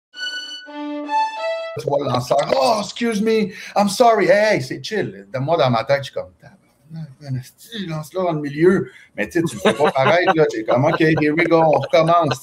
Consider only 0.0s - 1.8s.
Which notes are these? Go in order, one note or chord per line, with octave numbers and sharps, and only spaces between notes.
F#6
D4
A5
E5